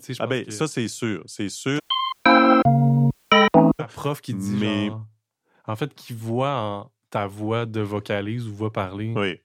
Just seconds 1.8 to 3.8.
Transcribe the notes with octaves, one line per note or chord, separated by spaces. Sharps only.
C6
A#3 C#4 E4 C5 G5 E6
C#3 A#3
G#3 A4 G5 B5 A#6
E3 A3 C4 C#4 D#4